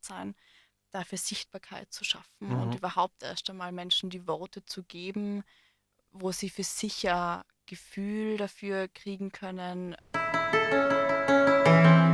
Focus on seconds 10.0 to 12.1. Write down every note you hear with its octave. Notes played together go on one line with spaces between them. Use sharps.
E4
E4
A4
C#4
E4
E4
C#4
E4
E3
C4